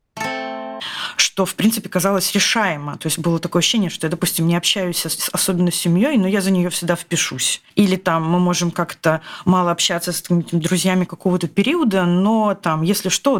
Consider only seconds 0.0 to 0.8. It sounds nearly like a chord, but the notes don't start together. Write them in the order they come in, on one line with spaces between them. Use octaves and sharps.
A3 A4 C4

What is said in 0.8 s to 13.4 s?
что, в принципе, казалось решаемо. То есть было такое ощущение, что я, допустим, не общаюсь с, особенно с семьей, но я за нее всегда впишусь. Или там мы можем как-то мало общаться с друзьями какого-то периода, но там, если что,